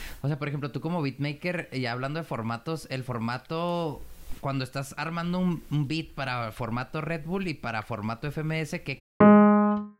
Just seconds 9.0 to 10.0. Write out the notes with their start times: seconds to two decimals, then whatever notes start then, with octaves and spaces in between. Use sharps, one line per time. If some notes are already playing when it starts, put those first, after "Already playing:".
9.20 G#3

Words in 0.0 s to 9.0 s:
O sea, por ejemplo, tú como beatmaker, y hablando de formatos, el formato, cuando estás armando un, un beat para formato Red Bull y para formato FMS, ¿qué